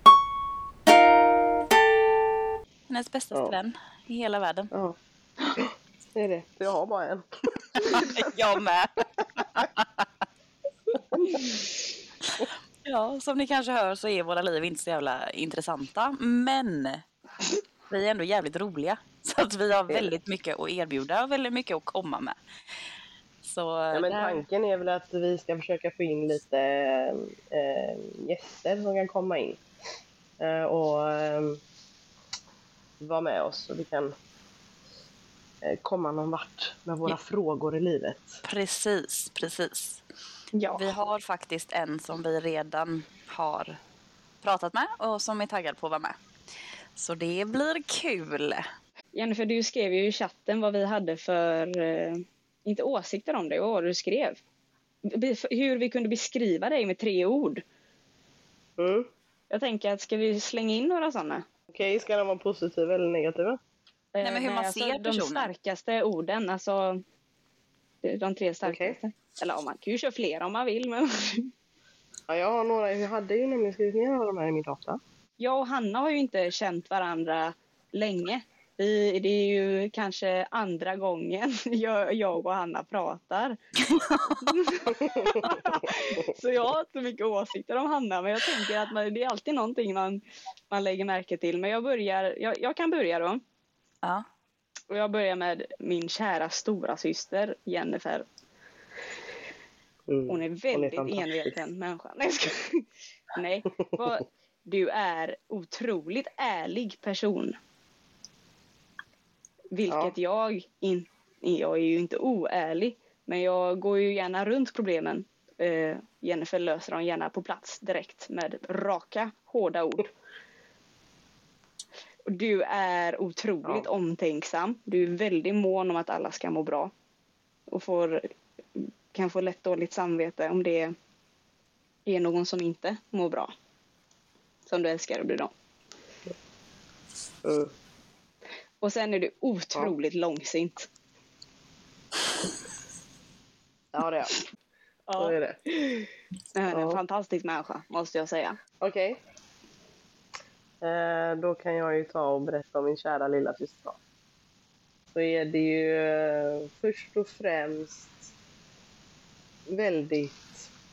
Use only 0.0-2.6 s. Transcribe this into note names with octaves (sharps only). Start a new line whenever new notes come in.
C#6
D#4 F4 A#4
G4 A4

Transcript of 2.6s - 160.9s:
hennes bästa Ja. vän i hela världen. ja. Det är det. Jag har bara en. jag med. ja, som ni kanske hör så är våra liv inte så jävla intressanta. Men vi är ändå jävligt roliga. Så att vi har väldigt mycket att erbjuda och väldigt mycket att komma med. Så Ja, men tanken är väl att vi ska försöka få in lite eh, gäster som kan komma in. Eh, och eh, vara med oss så vi kan komma någon vart med våra Ja. frågor i livet. Precis, precis. Ja. Vi har faktiskt en som vi redan har pratat med och som är taggad på att vara med. Så det blir kul. Jennifer du skrev ju i chatten vad vi hade för, inte åsikter om det, vad var det du skrev? Hur vi kunde beskriva dig med tre ord. Mm. Jag tänker att ska vi slänga in några sådana? Okej, ska de vara positiva eller negativa? Nej, men hur man alltså, ser De personen. starkaste orden, alltså de de tre starkaste. Eller om man kan ju köra flera om man vill. Men Ja, jag har några. Jag hade ju nämligen skrivit ner alla de här i min data. jag och Hanna har ju inte känt varandra länge. Vi, det är ju kanske andra gången jag, jag och Hanna pratar. så jag har inte så mycket åsikter om Hanna men jag tänker att man, det är alltid någonting man, man lägger märke till. Men jag börjar, jag, jag kan börja då. Ja. Och jag börjar med min kära stora syster Jennifer. Mm. Hon är väldigt fantastisk. enveten människa. Nej, skojar. Nej. Du är otroligt ärlig person. Vilket jag inte... Jag är ju inte oärlig. Men jag går ju gärna runt problemen. Eh, Jennifer löser dem gärna på plats direkt med raka, hårda ord. Du är otroligt Ja. omtänksam. Du är väldigt mån om att alla ska må bra. Och får, kan få lätt dåligt samvete om det är någon som inte mår bra. Som du älskar att bry dig om. Och sen är du otroligt långsint. Ja, det är jag. Så är det. Han är en Ja. fantastisk människa, måste jag säga. Okej. Eh, då kan jag ju ta och berätta om min kära lilla syster. Så är det ju eh, först och främst väldigt...